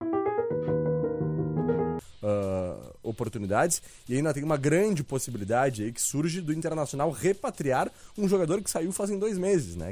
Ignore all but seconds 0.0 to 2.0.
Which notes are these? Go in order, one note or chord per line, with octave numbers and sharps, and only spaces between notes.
E4
G4
G#4
A#4
D#2 B4
D#2 B4
D#3 B4
D#3 A#4
D#2
D#2
E2 G#4
A#4
E2 G#4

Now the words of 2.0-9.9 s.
ah, oportunidades. E ainda tem uma grande possibilidade aí que surge do Internacional repatriar um jogador que saiu fazem dois meses, né?